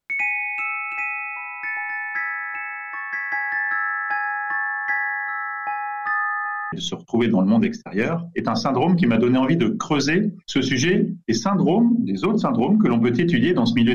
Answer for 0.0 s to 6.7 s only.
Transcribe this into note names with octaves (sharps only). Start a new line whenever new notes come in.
C#7
G#5 B6 D#7
E6 C#7 E7
E7
G#5 B6 D#7
B5
A6 C#7
G#5
A6
E6 G#6 B6
G#5 C#7 E7
C#6 A6
G#6 B6
G#5 G#6 B6
A6
E6 G#6
G#5 G#6
C#6 A6
G#5 G#6 B6
E6
G#5
D#6 A6
G#5